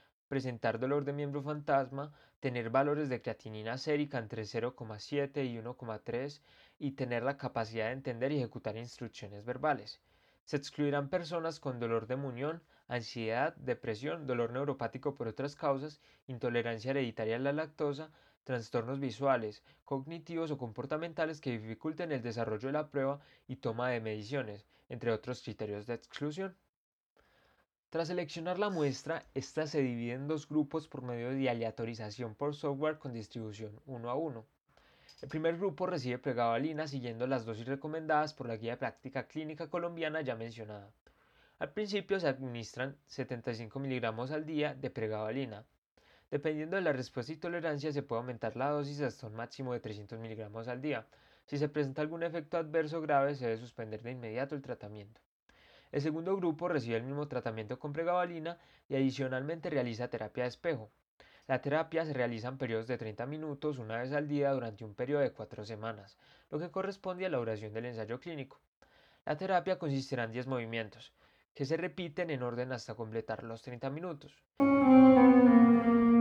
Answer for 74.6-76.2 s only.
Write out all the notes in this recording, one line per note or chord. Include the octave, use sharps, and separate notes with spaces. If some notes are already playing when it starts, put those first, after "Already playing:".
Already playing: C#4
C4
B3
A#3
A#3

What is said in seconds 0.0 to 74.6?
presentar dolor de miembro fantasma, tener valores de creatinina sérica entre 0,7 y 1,3 y tener la capacidad de entender y ejecutar instrucciones verbales. Se excluirán personas con dolor de muñón, ansiedad, depresión, dolor neuropático por otras causas, intolerancia hereditaria a la lactosa, trastornos visuales, cognitivos o comportamentales que dificulten el desarrollo de la prueba y toma de mediciones, entre otros criterios de exclusión. Tras seleccionar la muestra, ésta se divide en dos grupos por medio de aleatorización por software con distribución 1 a 1. El primer grupo recibe pregabalina siguiendo las dosis recomendadas por la Guía de Práctica Clínica Colombiana ya mencionada. Al principio se administran 75 miligramos al día de pregabalina. Dependiendo de la respuesta y tolerancia se puede aumentar la dosis hasta un máximo de 300 miligramos al día. Si se presenta algún efecto adverso grave se debe suspender de inmediato el tratamiento. El segundo grupo recibe el mismo tratamiento con pregabalina y adicionalmente realiza terapia de espejo. La terapia se realiza en periodos de 30 minutos una vez al día durante un periodo de 4 semanas, lo que corresponde a la duración del ensayo clínico. La terapia consistirá en 10 movimientos, que se repiten en orden hasta completar los 30 minutos.